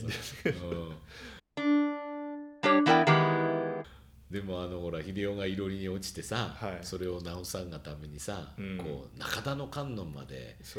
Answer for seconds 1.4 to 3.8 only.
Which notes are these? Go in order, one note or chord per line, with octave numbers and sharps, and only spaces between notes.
D4
G3 D4 G4 C#5
E3 B3 E4 A#4 D5 G5
D#3 E3 G#3 B3 E4 G4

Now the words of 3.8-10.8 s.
でもあのほら秀夫がいろりに落ちてさ、はい、それを直さんがためにさ、うん、こう中田の観音まで、ね、